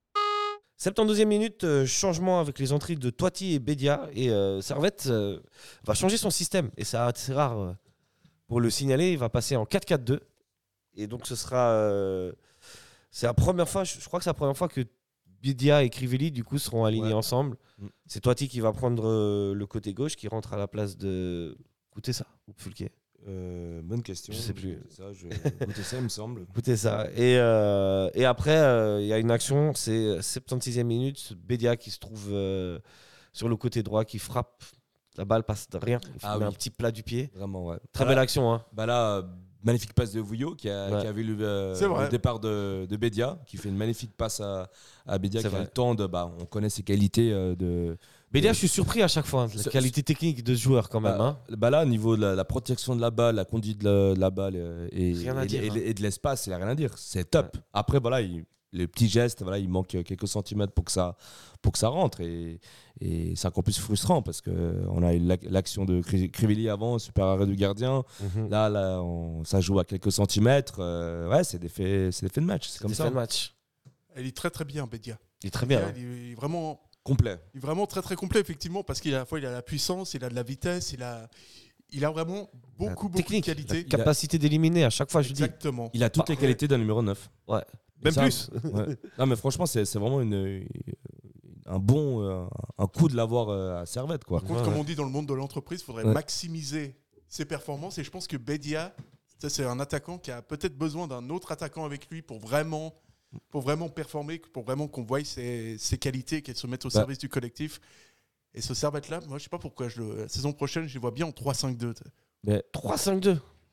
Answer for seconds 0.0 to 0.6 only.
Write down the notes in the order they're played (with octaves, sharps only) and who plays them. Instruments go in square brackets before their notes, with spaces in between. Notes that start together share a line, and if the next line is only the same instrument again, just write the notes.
[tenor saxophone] G#4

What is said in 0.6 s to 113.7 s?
72e minute, euh, changement avec les entrées de Toiti et Bedia. Et euh, Servette euh, va changer son système. Et c'est assez rare euh, pour le signaler. Il va passer en 4-4-2. Et donc ce sera. c'est la première fois, je je crois que c'est la première fois que Bedia et Crivelli du coup seront alignés Ouais. ensemble. Mm. C'est Toiti qui va prendre le côté gauche, qui rentre à la place de. Écoutez ça, ou Fulke. Euh, bonne question. Je sais plus. Ça, je... Écoutez ça, il me semble. Écoutez ça. Et, euh, et après, euh, il y a une action, c'est 76e minute, Bédia qui se trouve euh, sur le côté droit, qui frappe. La balle passe de rien. Il Ah oui. un petit plat du pied. Vraiment, ouais. Très Bah belle là- action. Hein. Bah là, magnifique passe de Vouillot qui a, Ouais. qui a vu le, euh, départ de, de Bédia, qui fait une magnifique passe à, à Bédia, qui a vrai. le temps de. Bah, on connaît ses qualités euh, de. Bédia, Euh, je suis surpris à chaque fois. hein, de La c'est- qualité technique de ce joueur, quand même. Bah, hein. bah là, au niveau de la, la protection de la balle, la conduite de la, de la balle euh, et, Rien à et- dire, et- hein. et de l'espace, il n'y a rien à dire. C'est top. Après, voilà, il- les petits gestes, voilà, il manque quelques centimètres pour que ça, pour que ça rentre. Et, et c'est encore plus frustrant parce qu'on a eu l'ac- l'action de Cri- Crivelli avant, super arrêt du gardien. Mhm. Là, là on- ça joue à quelques centimètres. Euh, ouais, c'est des faits, c'est des faits de match. C'est comme Des ça. faits de match. Elle est très très bien, Bédia. Il est très bien. hein. Il est vraiment, Complet. il est vraiment très très complet, effectivement, parce qu'il a, à la fois, il a la puissance, il a de la vitesse, il a, il a vraiment beaucoup, beaucoup de qualités. Capacité d'éliminer, à chaque fois, je dis. Exactement. Il a toutes les qualités d'un numéro 9. Ouais. Même ça, plus. ouais. Non, mais franchement, c'est c'est vraiment une, un bon euh, un coup de l'avoir euh, à Servette. Quoi. Par contre, Ouais, comme ouais. on dit dans le monde de l'entreprise, il faudrait Ouais. maximiser ses performances. Et je pense que Bédia, ça, c'est un attaquant qui a peut-être besoin d'un autre attaquant avec lui pour vraiment, pour vraiment performer, pour vraiment qu'on voie ses, ses qualités, qu'elles se mettent au Bah. service du collectif. Et ce Servette-là, moi, je sais pas pourquoi. Je la saison prochaine, je les vois bien en 3-5-2. tu sais. Mais, 3-5-2.